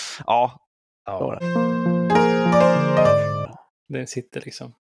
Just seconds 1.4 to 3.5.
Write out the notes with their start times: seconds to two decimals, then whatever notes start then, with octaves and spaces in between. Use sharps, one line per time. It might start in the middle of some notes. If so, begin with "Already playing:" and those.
Already playing: F3 C5
1.56 A#3
1.86 F3
2.10 G#4
2.15 A#3 A#4
2.46 F3
2.52 D5
2.60 C5
2.76 D3
2.97 D#5
3.05 G#2 D5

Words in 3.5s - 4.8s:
det. Den sitter liksom.